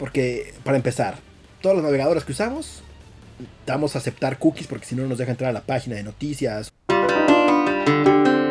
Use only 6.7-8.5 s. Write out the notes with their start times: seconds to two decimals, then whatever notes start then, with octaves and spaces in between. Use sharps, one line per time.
6.89 G3 F4
7.03 B4
7.09 G3
7.15 D#4
7.28 D4 F4
7.48 B3
7.66 G3
7.86 D3
8.06 D3 G4
8.25 C4